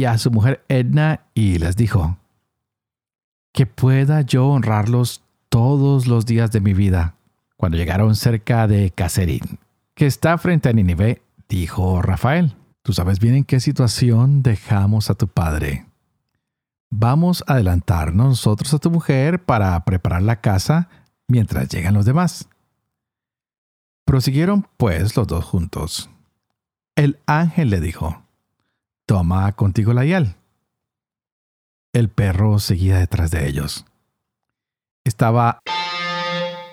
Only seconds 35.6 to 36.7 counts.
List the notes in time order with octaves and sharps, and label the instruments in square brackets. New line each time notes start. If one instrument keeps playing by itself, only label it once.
[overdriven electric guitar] C5 A5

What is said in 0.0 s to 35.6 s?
a su mujer Edna y les dijo, que pueda yo honrarlos todos los días de mi vida. Cuando llegaron cerca de Caserín, que está frente a Nínive, dijo Rafael, tú sabes bien en qué situación dejamos a tu padre. Vamos a adelantarnos nosotros a tu mujer para preparar la casa mientras llegan los demás. Prosiguieron pues los dos juntos. El ángel le dijo, Toma contigo la hiel. El perro seguía detrás de ellos. Estaba